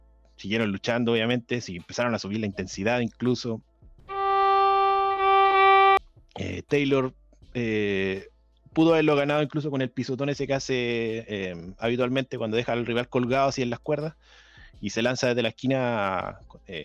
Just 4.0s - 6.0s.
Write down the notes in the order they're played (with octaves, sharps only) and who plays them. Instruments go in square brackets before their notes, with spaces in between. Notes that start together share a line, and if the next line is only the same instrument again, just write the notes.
[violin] G4
G4
G4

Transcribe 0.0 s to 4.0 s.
siguieron luchando, obviamente, sí, empezaron a subir la intensidad incluso.